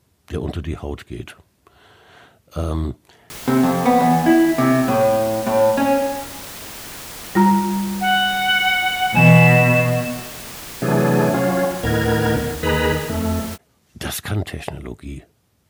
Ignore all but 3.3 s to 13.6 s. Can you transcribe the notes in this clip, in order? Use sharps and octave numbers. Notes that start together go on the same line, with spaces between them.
C3
F2
B3
E2
E4
C3
A2
A2
C#4
G3 F4 A#5
F#5
B2 E3 G#5 E7
C3 E3 F#3 A3 D4 G#4
F#3 C#4 F4
D2 A2 D#3 B3 A#4 G#6
D#2 D#3 G#4 B4 A#5 B5
F2 A3